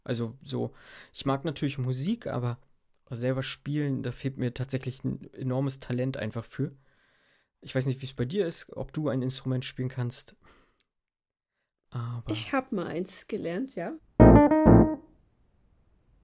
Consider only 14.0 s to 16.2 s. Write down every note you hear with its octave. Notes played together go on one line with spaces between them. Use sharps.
A#1 A2 F3 A3 C4 D#4
D4
D#4
A#1 A2 F3 A3 C4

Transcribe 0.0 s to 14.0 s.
Also so, ich mag natürlich Musik, aber selber spielen, da fehlt mir tatsächlich ein enormes Talent einfach für. Ich weiß nicht, wie es bei dir ist, ob du ein Instrument spielen kannst. Aber ich habe mal eins gelernt, ja.